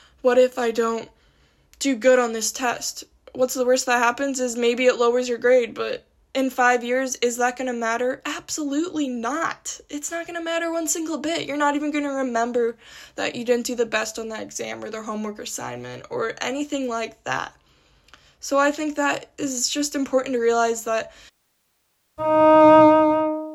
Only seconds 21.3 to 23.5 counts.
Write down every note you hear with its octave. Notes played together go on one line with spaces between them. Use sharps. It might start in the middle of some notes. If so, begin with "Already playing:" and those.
D#4